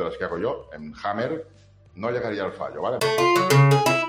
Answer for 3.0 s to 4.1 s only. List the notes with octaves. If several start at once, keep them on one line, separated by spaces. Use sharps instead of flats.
A3
F4
F#3
C#3
G#4
E4